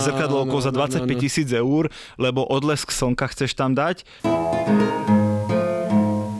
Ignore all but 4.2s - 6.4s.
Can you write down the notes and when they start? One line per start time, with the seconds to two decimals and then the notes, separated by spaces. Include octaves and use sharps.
4.24 E2 E4
4.53 F4
4.66 C3 D#3 G#3
4.80 A#4
5.07 G#2
5.49 F3 A3
5.90 G#2